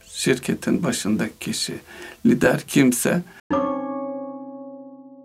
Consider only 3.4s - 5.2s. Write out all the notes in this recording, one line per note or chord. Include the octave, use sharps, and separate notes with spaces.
C4 C#4 D#4 C#5 D6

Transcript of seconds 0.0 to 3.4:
Şirketin başındaki kişi. Lider kimse